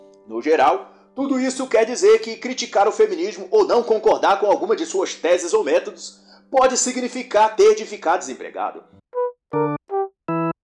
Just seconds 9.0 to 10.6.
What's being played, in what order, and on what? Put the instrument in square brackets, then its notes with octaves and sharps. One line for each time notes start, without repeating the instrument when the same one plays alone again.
[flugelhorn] B4
[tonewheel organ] D3 D4 [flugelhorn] A#4
[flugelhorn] G4
[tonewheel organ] E3 E4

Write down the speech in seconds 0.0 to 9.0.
No geral, tudo isso quer dizer que criticar o feminismo ou não concordar com alguma de suas teses ou métodos pode significar ter de ficar desempregado.